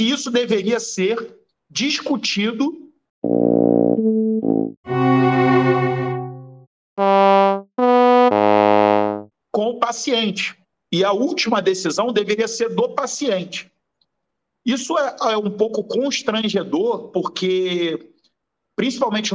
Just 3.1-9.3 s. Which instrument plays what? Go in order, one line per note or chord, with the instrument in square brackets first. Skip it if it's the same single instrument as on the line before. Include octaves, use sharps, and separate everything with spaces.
[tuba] A#1
A3
A1
[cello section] C3 C4 F#4
[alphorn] G3
B3
G#2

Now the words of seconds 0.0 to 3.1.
isso deveria ser discutido